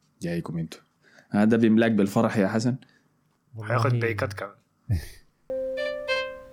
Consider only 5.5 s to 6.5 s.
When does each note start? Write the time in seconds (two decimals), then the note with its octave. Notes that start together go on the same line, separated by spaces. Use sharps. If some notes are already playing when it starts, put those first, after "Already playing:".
Already playing: C4
5.77 D5
6.08 C5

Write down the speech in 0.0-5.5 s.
جايكم أنتوا. هذا بيملاك بالفرح يا حسن. حياخد pay cut كمان.